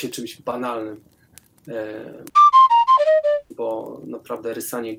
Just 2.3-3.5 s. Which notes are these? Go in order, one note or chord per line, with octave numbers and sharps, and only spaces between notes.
D6
C6
A#5
C6
D5
D#5
D5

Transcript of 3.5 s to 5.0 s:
bo naprawdę rysanie